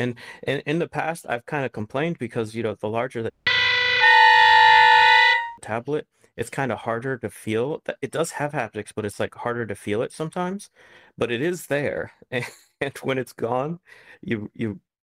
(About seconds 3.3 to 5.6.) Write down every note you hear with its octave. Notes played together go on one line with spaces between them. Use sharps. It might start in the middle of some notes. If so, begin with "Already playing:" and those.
B4 C5
A5 A#5